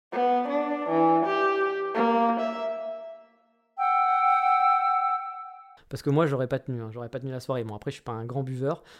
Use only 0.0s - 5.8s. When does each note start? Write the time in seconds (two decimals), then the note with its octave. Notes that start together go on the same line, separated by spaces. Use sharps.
0.12 B3
0.48 D4
0.89 E3
1.26 G4
1.94 A#3
2.40 E5
3.78 F#5 G5 E6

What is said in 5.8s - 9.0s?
parce que moi j'aurais pas tenu, hein, j'aurais pas tenu la soirée. Bon après je suis pas un grand buveur,